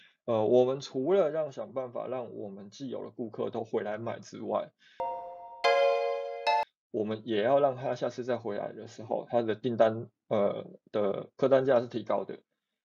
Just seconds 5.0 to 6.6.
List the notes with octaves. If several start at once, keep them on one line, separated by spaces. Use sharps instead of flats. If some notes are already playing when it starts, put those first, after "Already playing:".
Already playing: C5 F5 A#5
A#4 C#5 F5 G#5 C6
D5 F5 A5